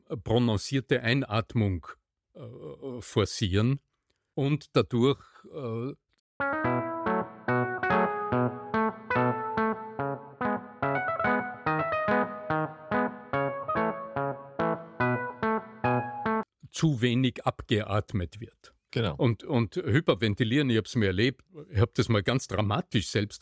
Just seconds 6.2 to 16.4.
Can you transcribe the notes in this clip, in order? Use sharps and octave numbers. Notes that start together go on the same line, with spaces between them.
C#4
D#4
B2 E4
F#3 A3
B2 F#4
F#4
F#3 A3 G#4
B2
A3
B4
B2 A4
A3
C#3
G#3 B3
C#3 E5
F#5
E5
E5
G#3 B3 F#5
D#3 D#5
E5
D#5
G#3 B3
D#3
G#3 B3
C#3 C#5
D#5
E3 A3 C#5
C#3
E3 A3
B2 B4
A3
B2 G#5
A3